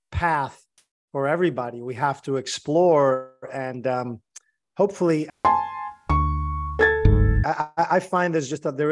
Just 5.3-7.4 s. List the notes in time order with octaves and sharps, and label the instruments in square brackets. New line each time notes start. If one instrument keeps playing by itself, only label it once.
[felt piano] G#5 A5 C6
[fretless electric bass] D2 [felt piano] C#6
[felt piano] A4 G#6 A6
[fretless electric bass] D1 G1 G#2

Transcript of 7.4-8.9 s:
I, I find there's just a, there